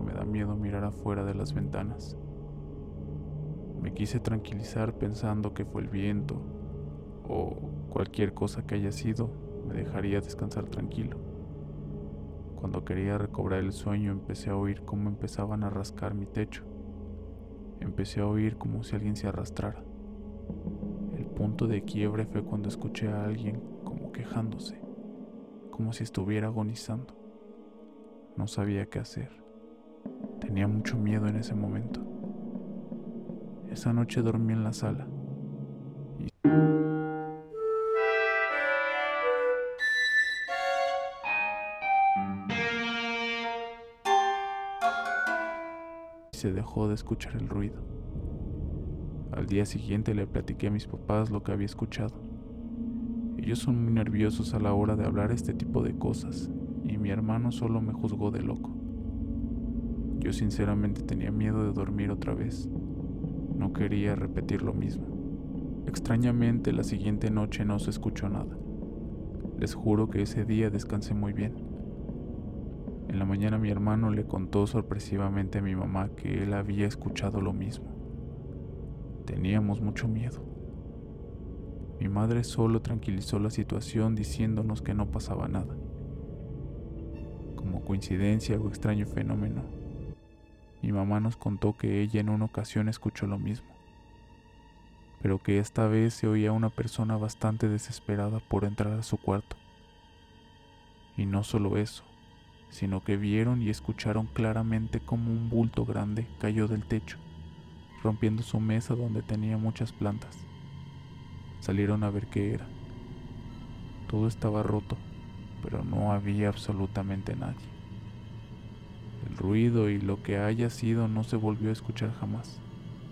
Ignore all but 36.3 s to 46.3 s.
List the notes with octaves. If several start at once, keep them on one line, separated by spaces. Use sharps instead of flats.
D#3
A4
G4 B4 E5
D4 E4 C#5
F#5
B4
A6 B6
C#5 F5 F#5
D#5 G#5 A#5
G5
G2
A#3
G4 A5 C6
C#5 F5
F#5
E4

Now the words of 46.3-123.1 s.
se dejó de escuchar el ruido. Al día siguiente le platiqué a mis papás lo que había escuchado. Ellos son muy nerviosos a la hora de hablar este tipo de cosas y mi hermano solo me juzgó de loco. Yo sinceramente tenía miedo de dormir otra vez. No quería repetir lo mismo. Extrañamente la siguiente noche no se escuchó nada. Les juro que ese día descansé muy bien. En la mañana mi hermano le contó sorpresivamente a mi mamá que él había escuchado lo mismo. Teníamos mucho miedo. Mi madre solo tranquilizó la situación diciéndonos que no pasaba nada. Como coincidencia o extraño fenómeno, mi mamá nos contó que ella en una ocasión escuchó lo mismo, pero que esta vez se oía una persona bastante desesperada por entrar a su cuarto. Y no solo eso, sino que vieron y escucharon claramente como un bulto grande cayó del techo, rompiendo su mesa donde tenía muchas plantas. Salieron a ver qué era. Todo estaba roto, pero no había absolutamente nadie. El ruido y lo que haya sido no se volvió a escuchar jamás.